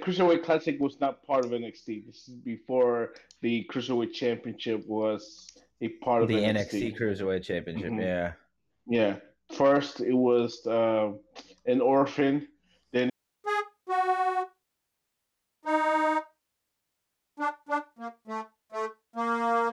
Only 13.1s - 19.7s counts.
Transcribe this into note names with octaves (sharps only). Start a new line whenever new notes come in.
G#4
F#4
D#4
D4
D4
A#3
A3
A3
A#3